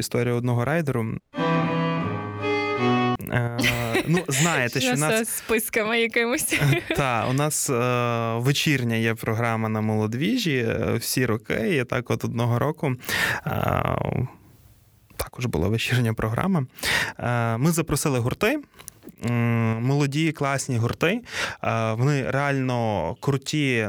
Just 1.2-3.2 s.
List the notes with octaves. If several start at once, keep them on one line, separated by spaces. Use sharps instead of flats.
E3 C4 D4
E3
G#2
D4 G#4
B2 F#4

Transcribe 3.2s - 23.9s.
Е, Ну, знаєте, що в нас списками якимось. так, у нас е, вечірня є програма на молодвіжі е, всі роки. І так, от одного року. Е, також була вечірня програма. Е, ми запросили гурти. Молоді, класні гурти. Вони реально круті